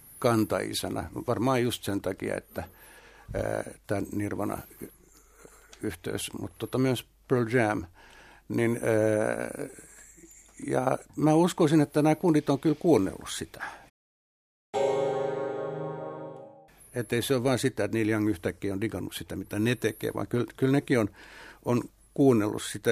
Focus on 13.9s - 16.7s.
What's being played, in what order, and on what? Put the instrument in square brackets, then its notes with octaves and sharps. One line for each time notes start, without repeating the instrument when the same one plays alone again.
[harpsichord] A2 C3 D#4 [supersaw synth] D#3 [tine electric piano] G#4 [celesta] C#5 G5 G#5